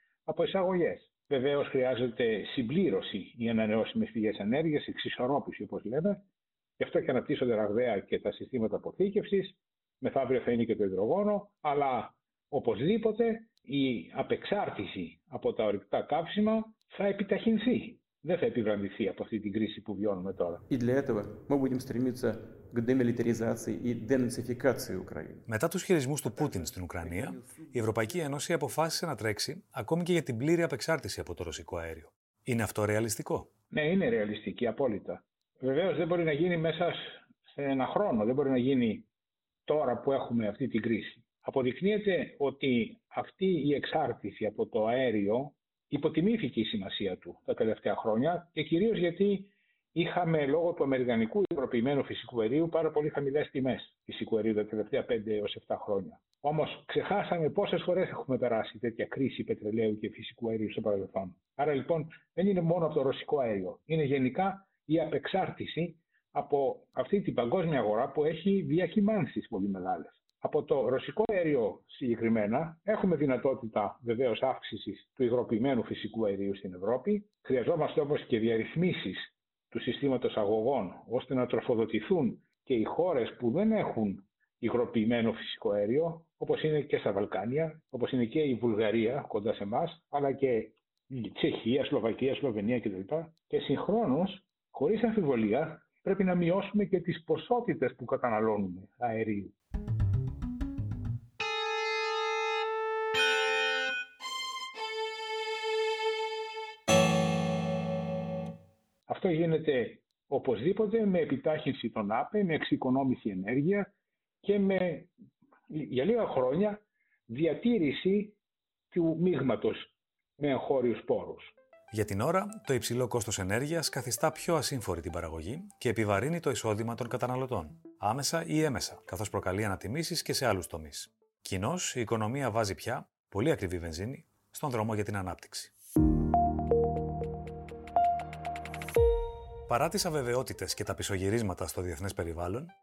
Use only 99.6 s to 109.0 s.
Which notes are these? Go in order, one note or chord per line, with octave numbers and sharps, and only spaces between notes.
G#3
A2
G2
C3
C#2
B3
C#4
G#2
G1
A#2
G#4 A4
C4 F#6 D#7 G7
C6
A4
F#2 A2 E3 C#5 E5 A5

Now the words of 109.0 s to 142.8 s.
Αυτό γίνεται οπωσδήποτε με επιτάχυνση των ΑΠΕ, με εξοικονόμηση ενέργεια και με, για λίγα χρόνια, διατήρηση του μείγματος με εγχώριους πόρους. Για την ώρα, το υψηλό κόστος ενέργειας καθιστά πιο ασύμφορη την παραγωγή και επιβαρύνει το εισόδημα των καταναλωτών, άμεσα ή έμεσα, καθώς προκαλεί ανατιμήσεις και σε άλλους τομείς. Κοινώς, η οικονομία βάζει πια πολύ ακριβή βενζίνη στον δρόμο για την ανάπτυξη. Παρά τις αβεβαιότητες και τα πισωγυρίσματα στο διεθνές περιβάλλον,